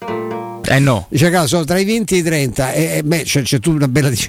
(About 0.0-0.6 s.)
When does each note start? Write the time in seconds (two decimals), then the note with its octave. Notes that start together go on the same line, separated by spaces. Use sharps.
0.02 A#3
0.08 A#2 G3 A3
0.31 A#3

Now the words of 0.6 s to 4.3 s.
Eh no. Dice caso tra i 20 e i 30, eh, beh, c'è, c'è tutta una bella